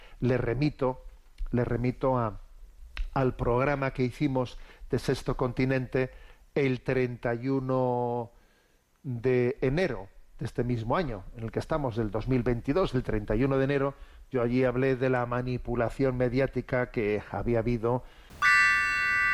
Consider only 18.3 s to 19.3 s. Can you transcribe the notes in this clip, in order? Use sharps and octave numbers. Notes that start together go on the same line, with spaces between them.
D6 F#6 G6 A6 B6 C#7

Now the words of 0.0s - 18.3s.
le remito le remito a al programa que hicimos de Sexto Continente el 31 de enero de este mismo año, en el que estamos, del 2022, el 31 de enero, yo allí hablé de la manipulación mediática que había habido